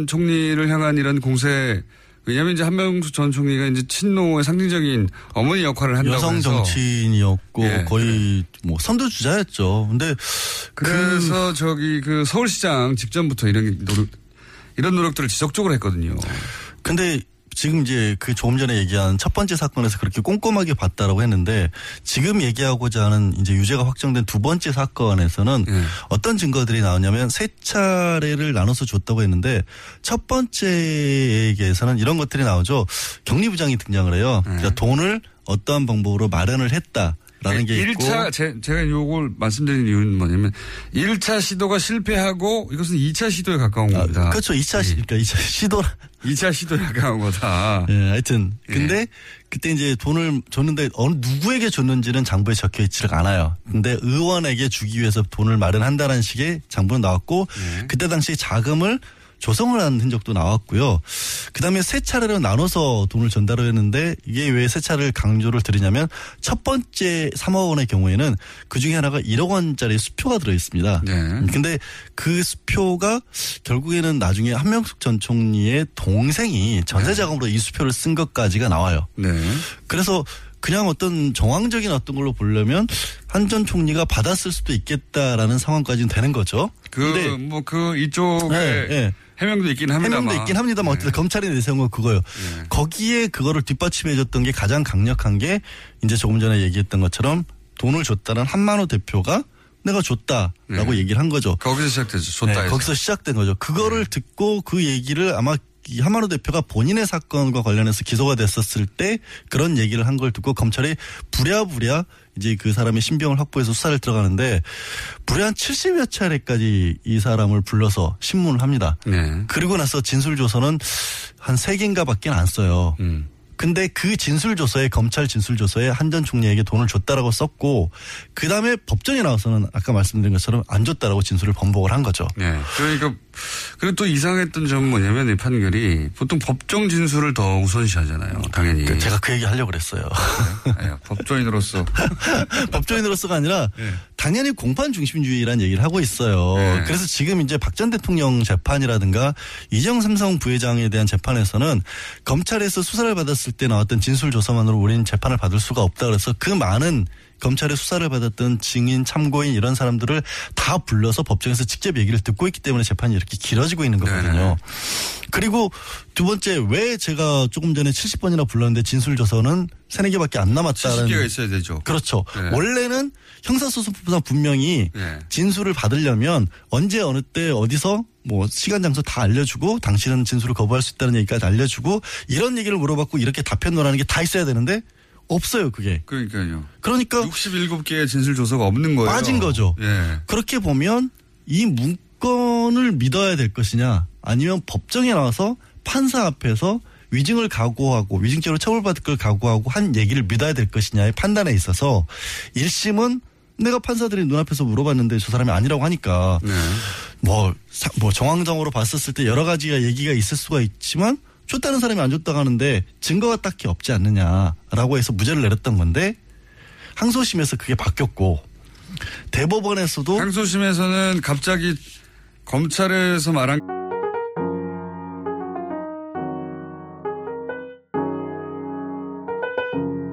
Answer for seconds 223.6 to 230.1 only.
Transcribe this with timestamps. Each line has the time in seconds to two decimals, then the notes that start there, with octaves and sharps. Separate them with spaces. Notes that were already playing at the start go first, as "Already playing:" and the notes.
Already playing: F#2
223.69 F#4
223.91 A#4
224.03 G#4
224.14 A#4
224.36 F#2 F3 A#4
225.26 G#4
225.40 F#4
225.55 F4
225.70 D#4
226.14 F2 D#3 F#3 F#4
227.05 G#4
227.27 A#4
227.49 B4
227.94 F#2 D#3 F#3 G#4
229.28 A#4
229.43 B4
229.58 B4
229.73 F#2 C#3 F3 A#4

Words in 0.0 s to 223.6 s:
총리를 향한 이런 공세 왜냐하면 이제 한명수 전 총리가 이제 친노의 상징적인 어머니 역할을 한다고 여성 정치인이었고 예. 거의 뭐 선두 주자였죠. 근데 그래서 저기 그 서울시장 직전부터 이런 노력 이런 노력들을 지속적으로 했거든요. 근데 지금 이제 그 조금 전에 얘기한 첫 번째 사건에서 그렇게 꼼꼼하게 봤다라고 했는데 지금 얘기하고자 하는 이제 유죄가 확정된 두 번째 사건에서는 예. 어떤 증거들이 나오냐면 세 차례를 나눠서 줬다고 했는데 첫 번째에게서는 이런 것들이 나오죠. 격리부장이 등장을 해요. 그러니까 돈을 어떠한 방법으로 마련을 했다 라는 게 있고 1차 제, 제가 요걸 말씀드린 이유는 뭐냐면 1차 시도가 실패하고 이것은 2차 시도에 가까운 아, 겁니다. 그렇죠. 2차 시, 그러니까 2차 시도 2차 시도에 가까운 거다. 예, 하여튼 예. 근데 그때 이제 돈을 줬는데 어느 누구에게 줬는지는 장부에 적혀 있지가 않아요. 근데 의원에게 주기 위해서 돈을 마련한다는 식의 장부는 나왔고 예. 그때 당시 자금을 조성을 한 흔적도 나왔고요. 그다음에 세 차례로 나눠서 돈을 전달을 했는데 이게 왜세 차례를 강조를 드리냐면 첫 번째 3억 원의 경우에는 그 중에 하나가 1억 원짜리 수표가 들어 있습니다. 네. 근데 그 수표가 결국에는 나중에 한명숙 전 총리의 동생이 전세 자금으로 이 수표를 쓴 것까지가 나와요. 네. 그래서 그냥 어떤 정황적인 어떤 걸로 보려면 한전 총리가 받았을 수도 있겠다라는 상황까지는 되는 거죠. 그 근데 뭐그 이쪽에 네, 네. 해명도 있긴 합니다만. 해명도 있긴 합니다만 어쨌든 검찰이 내세운 건 그거예요. 네. 거기에 그거를 뒷받침해줬던 게 가장 강력한 게 이제 조금 전에 얘기했던 것처럼 돈을 줬다는 한만호 대표가 내가 줬다라고 네. 얘기를 한 거죠. 거기서 시작되죠. 줬다 네. 거기서 시작된 거죠. 그거를 듣고 그 얘기를 아마 이 하마노 대표가 본인의 사건과 관련해서 기소가 됐었을 때 그런 얘기를 한걸 듣고 검찰이 부랴부랴 이제 그 사람의 신병을 확보해서 수사를 들어가는데 부랴 한 70여 차례까지 이 사람을 불러서 신문을 합니다. 네. 그리고 나서 진술 조서는 한세 개인가 밖에 안 써요. 음. 근데 그 진술 조서에 검찰 진술 조서에 한전 총리에게 돈을 줬다라고 썼고 그 다음에 법정에 나와서는 아까 말씀드린 것처럼 안 줬다라고 진술을 번복을 한 거죠. 네. 그러니까 그리고 또 이상했던 점은 뭐냐면 이 판결이 보통 법정 진술을 더 우선시 하잖아요. 당연히. 그 제가 그 얘기 하려고 그랬어요. 네, 법조인으로서 법조인으로서가 아니라 네. 당연히 공판 중심주의라는 얘기를 하고 있어요. 네. 그래서 지금 이제 박전 대통령 재판이라든가 이정 삼성 부회장에 대한 재판에서는 검찰에서 수사를 받았을 때 나왔던 진술 조사만으로 우리는 재판을 받을 수가 없다 그래서 그 많은 검찰의 수사를 받았던 증인, 참고인 이런 사람들을 다 불러서 법정에서 직접 얘기를 듣고 있기 때문에 재판이 이렇게 길어지고 있는 거거든요. 네네. 그리고 두 번째 왜 제가 조금 전에 70번이나 불렀는데 진술 조서는 세네 개밖에 안 남았다는 70개가 있어야 되죠. 그렇죠. 네. 원래는 형사소송법상 분명히 네. 진술을 받으려면 언제 어느 때 어디서 뭐 시간 장소 다 알려주고 당신은 진술을 거부할 수 있다는 얘기까지 알려주고 이런 얘기를 물어봤고 이렇게 답변을 게다 있어야 되는데 없어요 그게. 그러니까요. 그러니까 67개의 진술 조서가 없는 거예요. 빠진 거죠. 예. 그렇게 보면 이 문건을 믿어야 될 것이냐 아니면 법정에 나와서 판사 앞에서 위증을 각오하고 위증죄로 처벌받을 걸 각오하고 한 얘기를 믿어야 될 것이냐의 판단에 있어서 1심은 내가 판사들이 눈앞에서 물어봤는데 저 사람이 아니라고 하니까 네. 뭐, 사- 뭐 정황적으로 봤었을 때 여러 가지가 얘기가 있을 수가 있지만 줬다는 사람이 안 줬다고 하는데 증거가 딱히 없지 않느냐라고 해서 무죄를 내렸던 건데 항소심에서 그게 바뀌었고 대법원에서도 항소심에서는 갑자기 검찰에서 말한